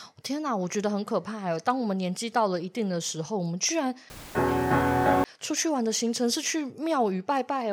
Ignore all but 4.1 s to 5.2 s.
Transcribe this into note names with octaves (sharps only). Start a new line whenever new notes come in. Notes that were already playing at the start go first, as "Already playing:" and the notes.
E2 B2 F#3 C#4
E2 B2 F#3 C#4
B2 F#3 C#4